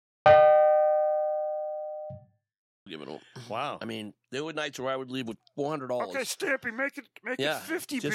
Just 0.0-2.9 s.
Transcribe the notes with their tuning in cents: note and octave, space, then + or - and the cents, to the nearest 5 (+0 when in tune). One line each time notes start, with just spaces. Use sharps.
D#5 -40 G5 -35